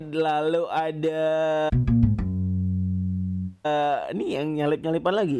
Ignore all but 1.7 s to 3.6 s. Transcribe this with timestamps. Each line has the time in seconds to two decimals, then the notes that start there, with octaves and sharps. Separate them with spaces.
1.72 B2
1.87 A#2
2.03 G#2
2.18 F#2